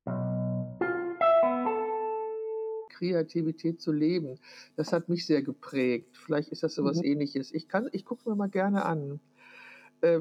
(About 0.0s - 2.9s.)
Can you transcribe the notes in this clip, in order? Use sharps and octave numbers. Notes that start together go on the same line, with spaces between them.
B1
F4
E5
B3
A4